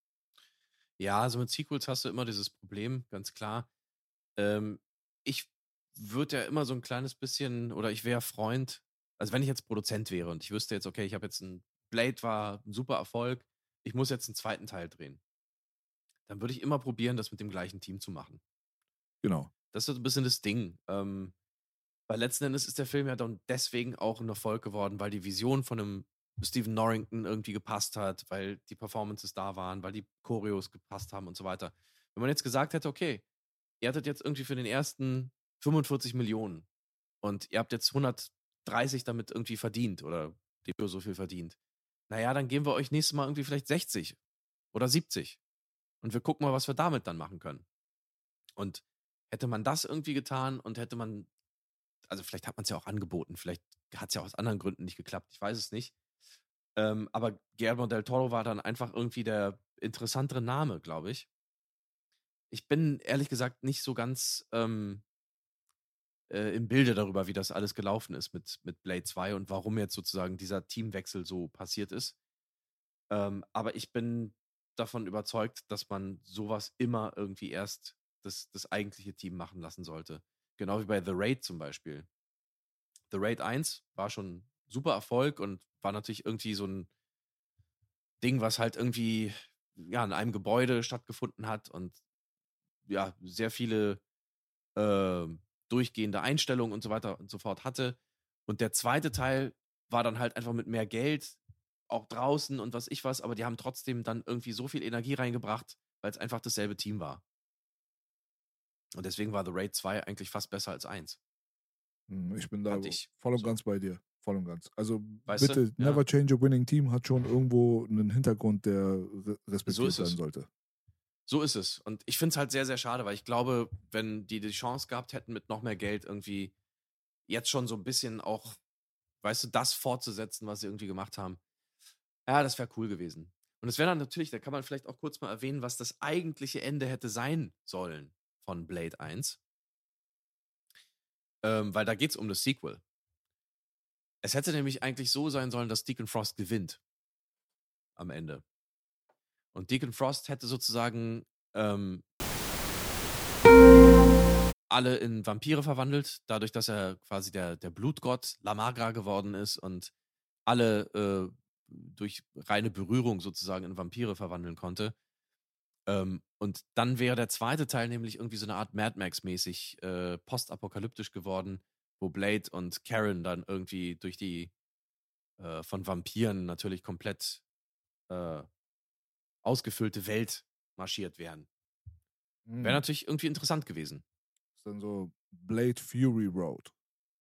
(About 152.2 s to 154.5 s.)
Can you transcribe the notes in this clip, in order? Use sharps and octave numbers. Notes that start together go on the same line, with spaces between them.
A#1 C4 A#4